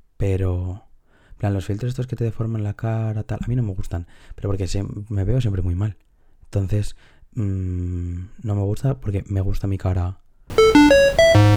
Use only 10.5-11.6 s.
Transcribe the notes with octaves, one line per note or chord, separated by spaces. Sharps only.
A4
D4
C#5
E5
G#2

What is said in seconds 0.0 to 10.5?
pero... plan, los filtros estos que te deforman la cara, tal, a mí no me gustan, pero porque me veo siempre muy mal. Entonces, Mm, no me gusta porque me gusta mi cara